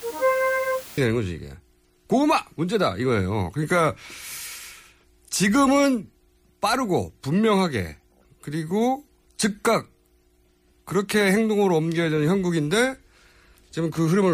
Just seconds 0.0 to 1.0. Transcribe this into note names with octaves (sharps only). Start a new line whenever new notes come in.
A#4
D#4
C5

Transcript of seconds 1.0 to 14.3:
되는 거죠, 이게. 고구마! 문제다! 이거예요. 그러니까 지금은 빠르고 분명하게 그리고 즉각 그렇게 행동으로 옮겨야 되는 형국인데 지금 그 흐름을